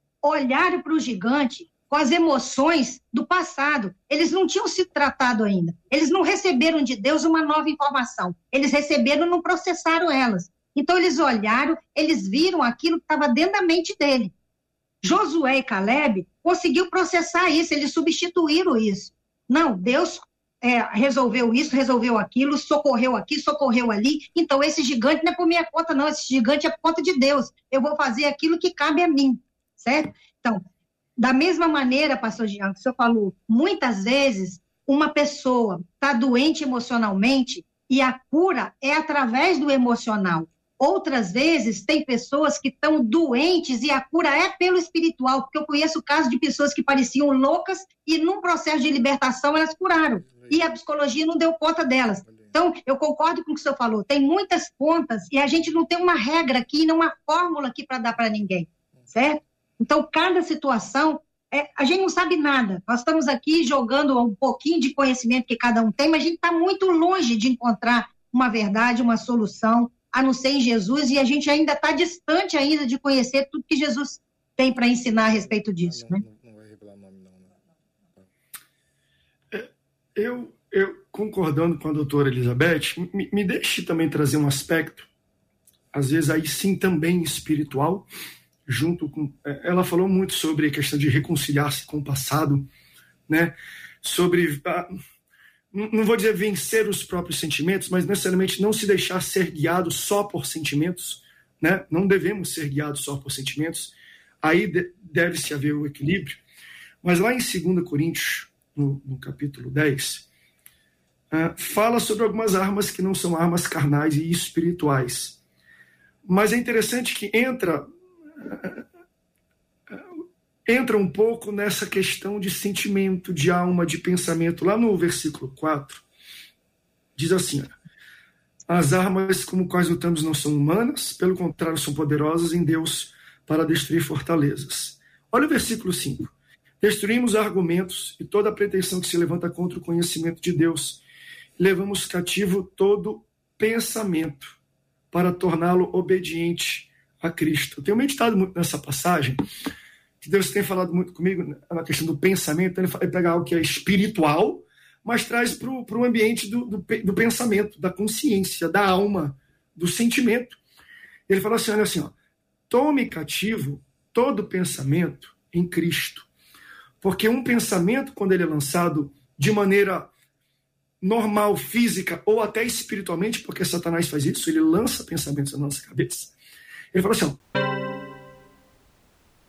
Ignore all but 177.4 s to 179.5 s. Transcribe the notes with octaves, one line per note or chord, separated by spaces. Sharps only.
C#3 G3 C4 C5 B5 E7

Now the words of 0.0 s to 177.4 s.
olharam para o gigante com as emoções do passado. Eles não tinham se tratado ainda. Eles não receberam de Deus uma nova informação. Eles receberam não processaram elas. Então eles olharam, eles viram aquilo que estava dentro da mente dele. Josué e Caleb conseguiu processar isso, eles substituíram isso. Não, Deus é, resolveu isso, resolveu aquilo, socorreu aqui, socorreu ali. Então, esse gigante não é por minha conta, não. Esse gigante é por conta de Deus. Eu vou fazer aquilo que cabe a mim, certo? Então, da mesma maneira, pastor Jean, que o senhor falou, muitas vezes uma pessoa está doente emocionalmente e a cura é através do emocional. Outras vezes, tem pessoas que estão doentes e a cura é pelo espiritual, porque eu conheço casos de pessoas que pareciam loucas e, num processo de libertação, elas curaram. E a psicologia não deu conta delas. Então, eu concordo com o que o senhor falou. Tem muitas pontas e a gente não tem uma regra aqui, não uma fórmula aqui para dar para ninguém, certo? Então, cada situação, é, a gente não sabe nada. Nós estamos aqui jogando um pouquinho de conhecimento que cada um tem, mas a gente está muito longe de encontrar uma verdade, uma solução a não ser em Jesus, e a gente ainda está distante ainda de conhecer tudo que Jesus tem para ensinar a respeito disso. Não, né? não, vai revelar nome, não. Né? É, eu, eu, concordando com a doutora Elizabeth, me, me deixe também trazer um aspecto, às vezes aí sim também espiritual, junto com. É, ela falou muito sobre a questão de reconciliar-se com o passado, né? Sobre. A, não vou dizer vencer os próprios sentimentos, mas necessariamente não se deixar ser guiado só por sentimentos, né? Não devemos ser guiados só por sentimentos. Aí deve-se haver o equilíbrio. Mas lá em 2 Coríntios, no, no capítulo 10, uh, ah, fala sobre algumas armas que não são armas carnais e espirituais. Mas é interessante que entra entra um pouco nessa questão de sentimento, de alma, de pensamento. Lá no versículo 4, diz assim: As armas como quais lutamos não são humanas, pelo contrário, são poderosas em Deus para destruir fortalezas. Olha o versículo 5. Destruímos argumentos e toda pretensão que se levanta contra o conhecimento de Deus. Levamos cativo todo pensamento para torná-lo obediente a Cristo. Eu tenho meditado muito nessa passagem, que Deus tem falado muito comigo na questão do pensamento, ele pega algo que é espiritual, mas traz para o ambiente do, do, do, pensamento, da consciência, da alma, do sentimento. Ele fala assim: olha assim, ó, tome cativo todo pensamento em Cristo. Porque um pensamento, quando ele é lançado de maneira normal, física ou até espiritualmente, porque Satanás faz isso, ele lança pensamentos na nossa cabeça. Ele fala assim: